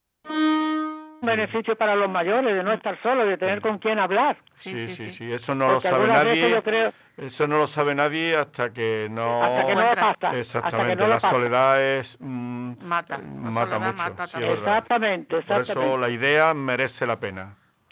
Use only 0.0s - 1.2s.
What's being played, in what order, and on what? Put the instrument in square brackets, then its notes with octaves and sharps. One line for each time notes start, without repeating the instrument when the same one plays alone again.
[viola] D#4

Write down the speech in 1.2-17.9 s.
sí. beneficio para los mayores de no estar solos, de tener con quién hablar. Sí, sí, sí, eso no lo sabe nadie. yo creo- Eso no lo sabe nadie hasta que no. Hasta que no lo pasa. Exactamente, hasta que no lo la pasa. soledad es. mm, Mata, la mata soledad mucho. mata verdad. Exactamente, Por eso exactamente. la idea merece la pena.